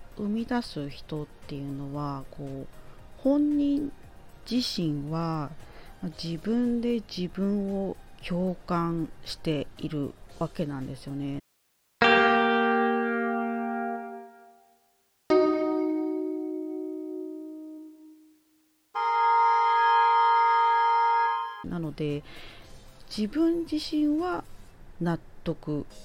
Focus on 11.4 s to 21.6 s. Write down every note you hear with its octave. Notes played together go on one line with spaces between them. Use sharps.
A#3 G4
D#4 F#4
G#4 A#4 G#5 C6